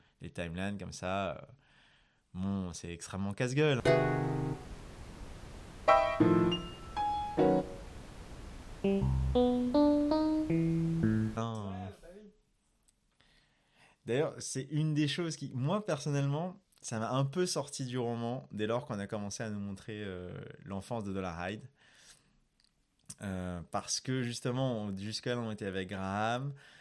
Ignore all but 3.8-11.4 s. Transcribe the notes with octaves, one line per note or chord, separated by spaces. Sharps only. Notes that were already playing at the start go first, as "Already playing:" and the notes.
C3 D#3 F#4 G#4 B4 E5
D#5 E5 G5 B5 C#6 E6
A2 D#3 F3
F7
G#5
D#3 F#3 A#3 C#4 F#4 B4
G3
C2
B3
D4
D#4
E3
A2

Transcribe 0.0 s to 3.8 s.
les timelines comme ça, euh, bon, c'est extrêmement casse-gueule.